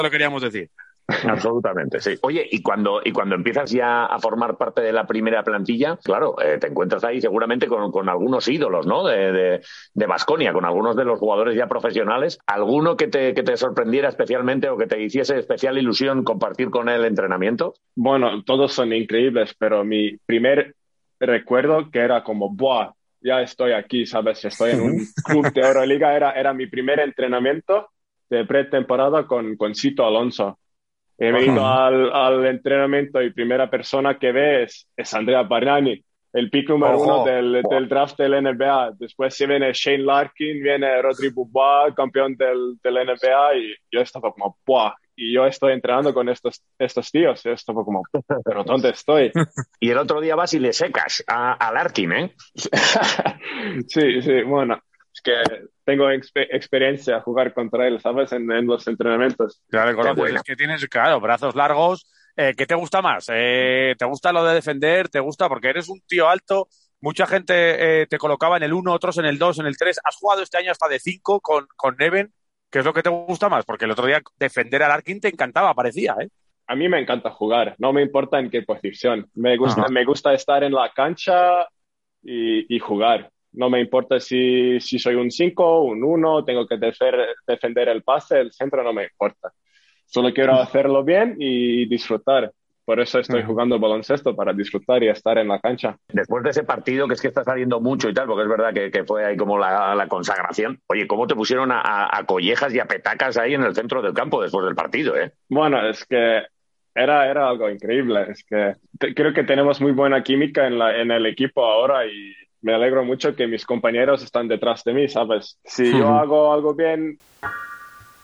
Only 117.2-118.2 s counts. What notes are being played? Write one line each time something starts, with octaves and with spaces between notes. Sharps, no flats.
D6 F6 F#6 G#6 A#6